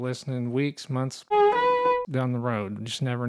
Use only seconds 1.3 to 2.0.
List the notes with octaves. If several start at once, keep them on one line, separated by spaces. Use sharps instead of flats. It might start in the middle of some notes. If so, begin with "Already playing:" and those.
Already playing: G#4
B4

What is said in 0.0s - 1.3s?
listening weeks, months